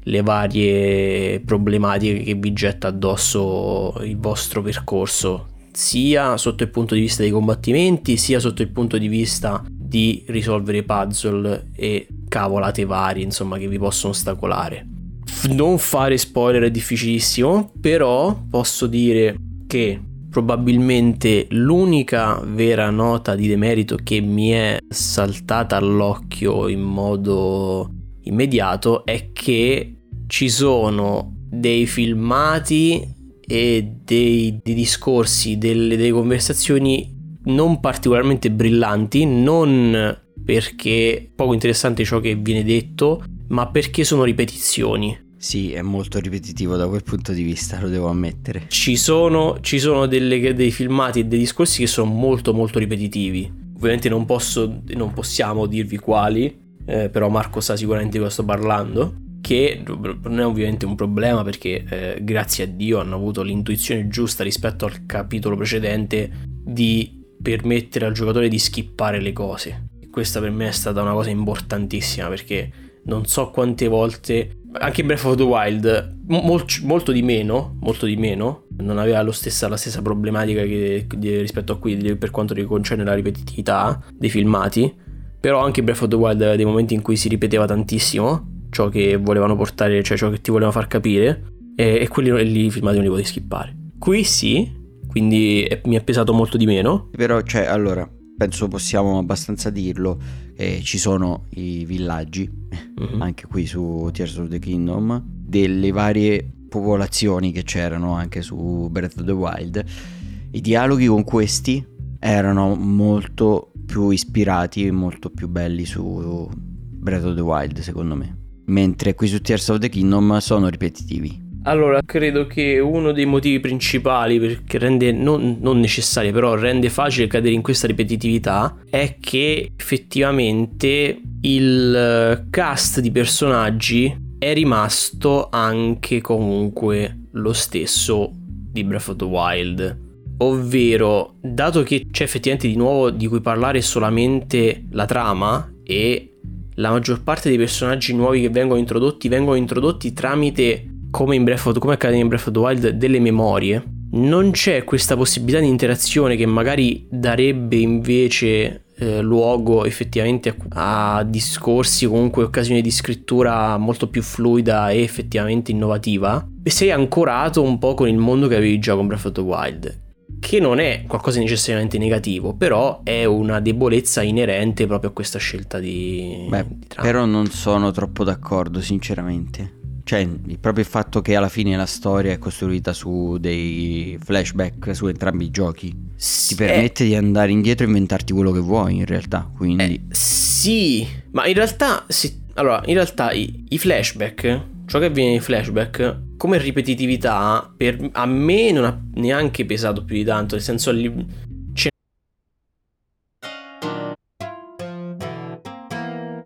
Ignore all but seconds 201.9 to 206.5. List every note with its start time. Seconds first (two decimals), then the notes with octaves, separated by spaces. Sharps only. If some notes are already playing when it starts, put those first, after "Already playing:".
203.42 C#4 D#5 F5 F#5
203.82 A#2 D#3 F#3 D4
204.41 E4 F4
204.79 F3
205.20 B2 D3 E3
205.65 A#3 C4
205.91 E3 A#3 B3